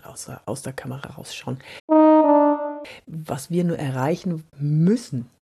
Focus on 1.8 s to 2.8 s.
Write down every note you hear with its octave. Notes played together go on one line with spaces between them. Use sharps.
D#4
D4